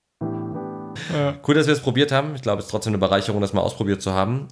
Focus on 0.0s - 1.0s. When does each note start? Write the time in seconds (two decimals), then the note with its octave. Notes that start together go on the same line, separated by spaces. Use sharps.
0.21 A2 E3 B3 D4 G4
0.52 A2 E3 B3 D4 G4